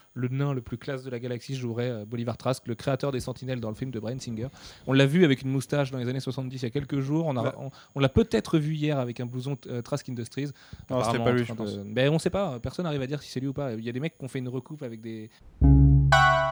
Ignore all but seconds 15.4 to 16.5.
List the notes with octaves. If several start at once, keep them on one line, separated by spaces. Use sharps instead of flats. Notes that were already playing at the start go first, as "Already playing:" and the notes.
C2 C#3
E5 F#5 G5 B5 C#6 F#6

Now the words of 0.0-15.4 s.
le nain le plus classe de la galaxie jouerait Bolivar Trask, le créateur des Sentinelles dans le film de Brian Singer. On l'a vu avec une moustache dans les années 70 il y a quelques jours. On, a- Ouais. on, on l'a peut-être vu hier avec un blouson Trask Industries. Non, c'était pas lui, je pense. de- Ben, on sait pas, personne n'arrive à dire si c'est lui ou pas. Il y a des mecs qui ont fait une recoupe avec des...